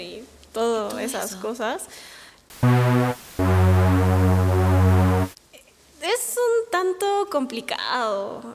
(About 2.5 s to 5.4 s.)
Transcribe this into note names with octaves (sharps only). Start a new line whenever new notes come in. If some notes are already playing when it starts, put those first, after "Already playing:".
B2
F#2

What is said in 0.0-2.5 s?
y todas esas cosas,